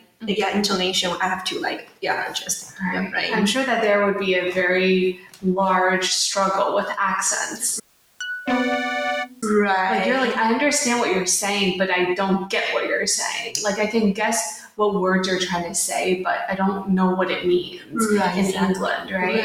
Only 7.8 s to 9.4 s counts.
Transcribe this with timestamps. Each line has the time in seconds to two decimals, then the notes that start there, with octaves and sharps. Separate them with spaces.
8.20 F#6
8.48 B3 C4 D5 F#5